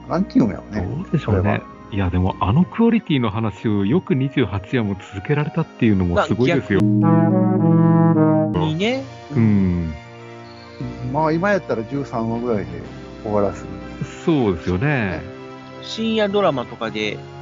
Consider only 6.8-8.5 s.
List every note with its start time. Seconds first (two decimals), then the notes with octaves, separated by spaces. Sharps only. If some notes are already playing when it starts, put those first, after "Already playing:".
Already playing: A#2 G#3 D#4
7.02 E3
7.30 F#3
7.58 E3
8.14 D#3